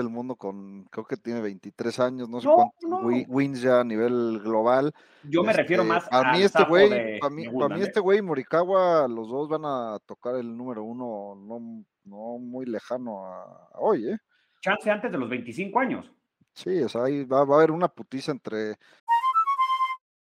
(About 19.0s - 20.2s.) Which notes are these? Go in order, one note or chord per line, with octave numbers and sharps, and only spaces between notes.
A#5
C6
E6
C#6
C6